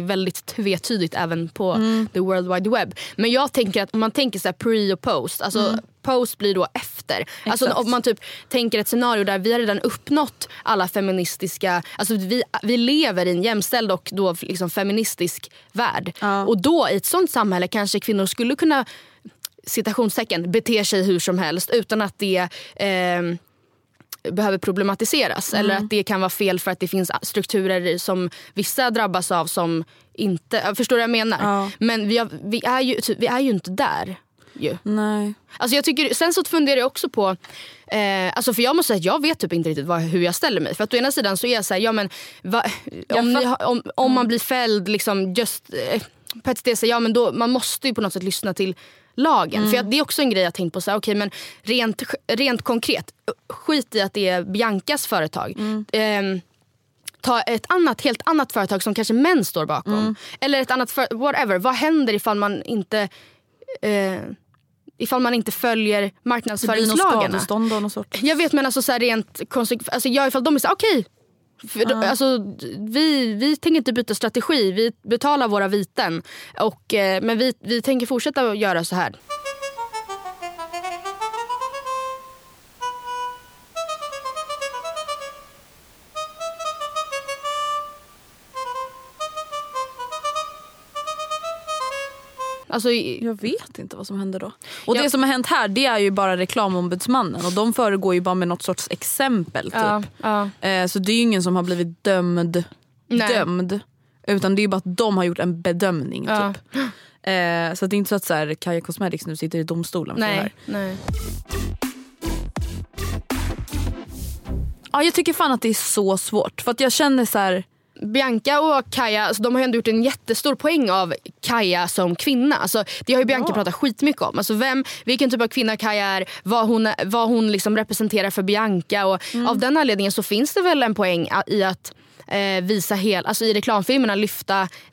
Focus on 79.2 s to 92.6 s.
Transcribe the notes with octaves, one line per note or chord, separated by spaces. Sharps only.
D5
C#5
C#5
A#4
A4
G4
F#4
F4
E4
F4
F#4
F4
G4
A4
A4
A#4
B4
C5
C#5
C5
B4
B4
E5
D#5
D5
C#5
C5
D#5
D5
C#5
B4
E5
D#5
D5
C#5
D#5
E5
E5
D#5
D5
D#5
C#5
C#5
D5
C5
B4
C5
D#5
D#5
D5
C5
B4
D#5
D5
D#5
D5
D#5
D#5
D#5
E5
D#5
C5
C#5
C5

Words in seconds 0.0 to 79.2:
är väldigt tvetydigt även på Mm. the world wide web. Men jag tänker att om man tänker så här pre och post, alltså post blir då efter. Alltså Mm. Exakt. om man typ tänker ett scenario där vi har redan uppnått alla feministiska, alltså vi, vi lever i en jämställd och då liksom feministisk värld. Ja. Och då i ett sånt samhälle kanske kvinnor skulle kunna citationstecken bete sig hur som helst utan att det ehm, behöver problematiseras. Eller att det kan vara fel för att det finns strukturer som vissa drabbas av som inte... Förstår vad jag menar? Ja. Men vi, har, vi, är ju, vi är ju inte där. Ju. Nej. Alltså jag tycker, sen så funderar jag också på, eh, alltså för jag måste säga att jag vet typ inte riktigt vad, hur jag ställer mig. För att å ena sidan så är jag såhär, ja men va, om, ni, om, om man blir fälld liksom just eh, på ett ställe, ja men då, man måste ju på något sätt lyssna till lagen. För jag, det är också en grej jag tänkt på, så här, okej men rent, rent konkret, skit i att det är Biancas företag. Ehm, ta ett annat, helt annat företag som kanske män står bakom. Eller ett annat, för, whatever. Vad händer ifall man inte eh, ifall man inte följer Det blir något marknadsföringslagarna? sort. Jag vet men alltså så här rent konsekvent, alltså jag ifall de är såhär okej. För då- Alltså, vi, vi tänker inte byta strategi, vi betalar våra viten. Och, eh, men vi, vi tänker fortsätta göra så här.